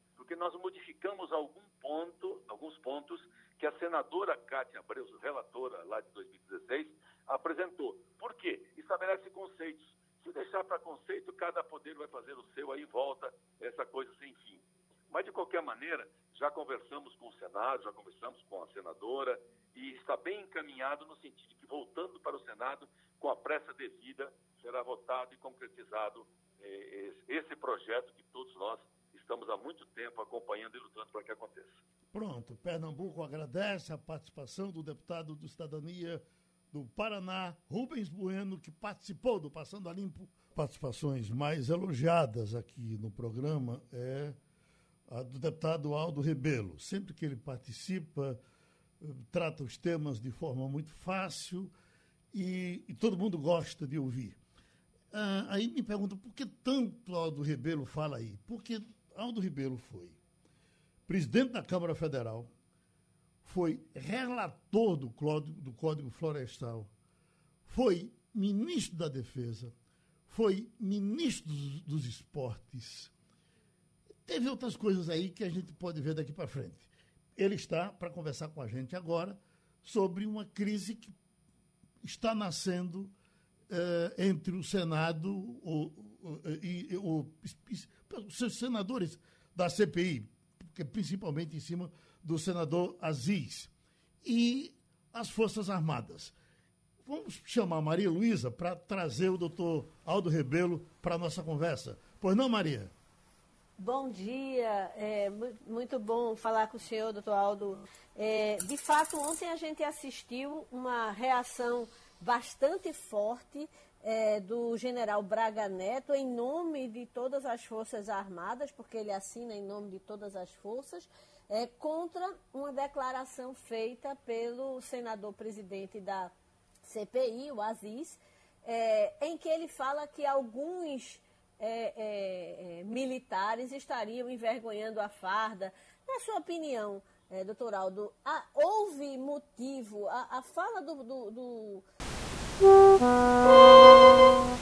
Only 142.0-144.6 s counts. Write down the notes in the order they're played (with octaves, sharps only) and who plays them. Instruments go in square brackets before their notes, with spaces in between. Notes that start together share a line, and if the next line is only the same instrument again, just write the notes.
[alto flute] G4
B3
[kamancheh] C5 C6